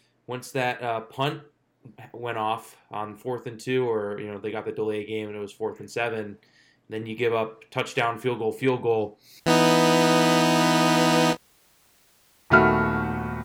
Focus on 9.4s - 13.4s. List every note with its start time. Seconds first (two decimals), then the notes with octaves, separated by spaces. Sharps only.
9.46 E3 B3 D#4
12.50 D#1 D#3 A3 B3 F#4 F6